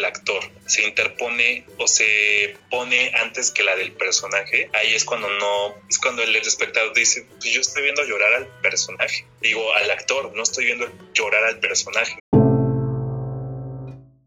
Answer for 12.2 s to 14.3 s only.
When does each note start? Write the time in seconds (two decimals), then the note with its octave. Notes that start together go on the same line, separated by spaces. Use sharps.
12.33 A1 C3 A3 A4